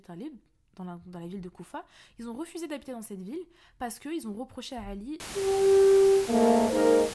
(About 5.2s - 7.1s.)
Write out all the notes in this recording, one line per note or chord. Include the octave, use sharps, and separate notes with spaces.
G4
G#2 A3 A#3
G#3 A#3 D#4 A#4 C5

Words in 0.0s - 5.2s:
Talib, dans la, ville de Koufa. Ils ont refusé d'habiter dans cette ville parce qu'ils ont reproché à Ali